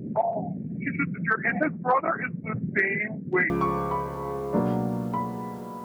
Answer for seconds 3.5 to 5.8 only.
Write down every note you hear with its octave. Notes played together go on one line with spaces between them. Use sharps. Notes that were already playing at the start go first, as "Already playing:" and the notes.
Already playing: C#2 C#3 F3 D6
C#6
B5
B2 F#3 A#3 D4
B5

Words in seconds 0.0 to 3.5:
And his brother is the same way.